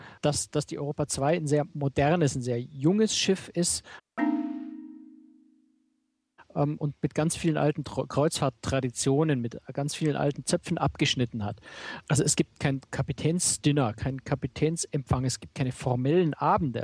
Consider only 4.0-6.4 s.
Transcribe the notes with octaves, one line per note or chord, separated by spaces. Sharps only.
A#3 C4 D4 D#4